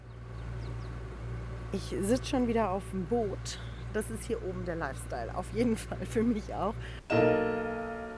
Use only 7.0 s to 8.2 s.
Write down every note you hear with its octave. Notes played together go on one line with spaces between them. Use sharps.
B1 A#3 A4 D#5 E7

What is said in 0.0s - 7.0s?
Ich sitze schon wieder auf dem Boot. Das ist hier oben der Lifestyle, auf jeden Fall für mich auch.